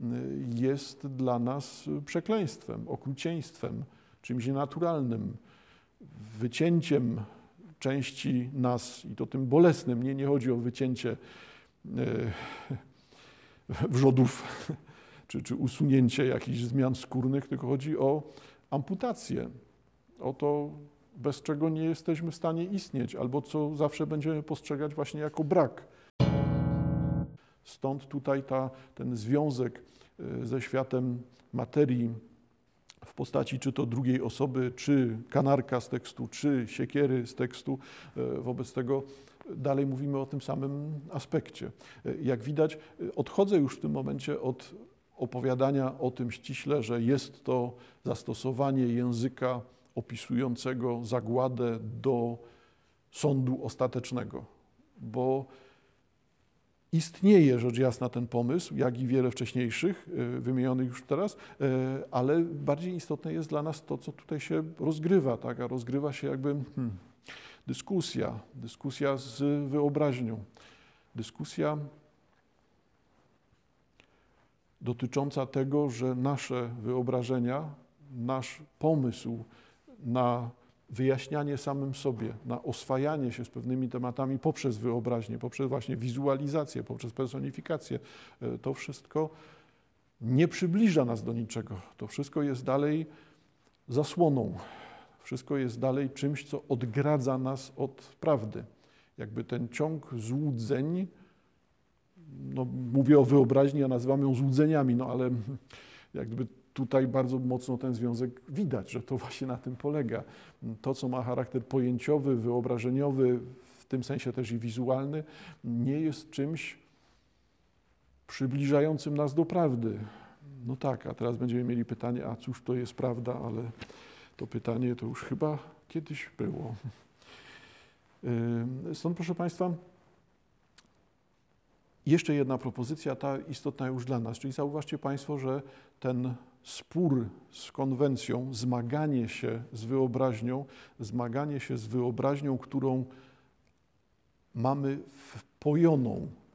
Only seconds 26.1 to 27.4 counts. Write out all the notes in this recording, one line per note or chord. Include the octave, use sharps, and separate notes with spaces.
B1 E2 A2 C#3